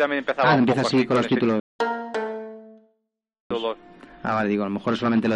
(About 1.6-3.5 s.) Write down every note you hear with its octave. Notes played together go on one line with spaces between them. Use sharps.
A#3
A3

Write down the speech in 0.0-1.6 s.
también empezaba Ah, empieza así con los títulos.